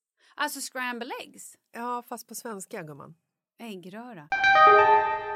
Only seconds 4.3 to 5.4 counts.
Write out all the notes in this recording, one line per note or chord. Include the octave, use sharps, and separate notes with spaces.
G5
G5
D#5
G#4
A5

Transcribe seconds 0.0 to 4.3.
Alltså scramble eggs? Ja, fast på svenska gumman. Äggröra.